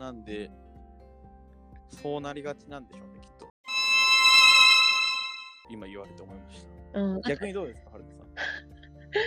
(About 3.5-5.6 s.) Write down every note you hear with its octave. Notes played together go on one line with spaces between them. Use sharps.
C6 E6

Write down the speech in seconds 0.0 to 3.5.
なんで、そうなりがちなんでしょうね、きっと。